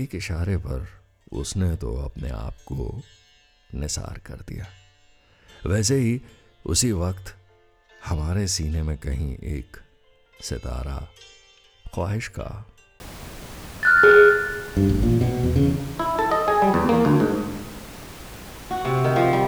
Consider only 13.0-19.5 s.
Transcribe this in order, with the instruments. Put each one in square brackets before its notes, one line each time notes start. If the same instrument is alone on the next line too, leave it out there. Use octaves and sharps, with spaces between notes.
[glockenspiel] F6 F#6 A6
[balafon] G#4
[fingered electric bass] G2
A1
A#2
B2
E2
C#3
[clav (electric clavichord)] E4
A4
D#5
G#4
G3
E2
A#3
D2
G#2
[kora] F#4
C3
D#3
F3
G3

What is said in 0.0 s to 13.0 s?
एक इशारे पर उसने तो अपने आप को निसार कर दिया। वैसे ही उसी वक्त हमारे सीने में कहीं एक सितारा ख्वाहिश का